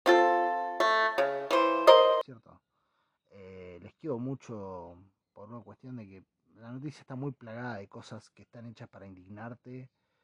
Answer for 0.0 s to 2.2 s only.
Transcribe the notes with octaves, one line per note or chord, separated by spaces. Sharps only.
C4 F4 A4
A3
C#3
E3 C5
A#4 C5 D#5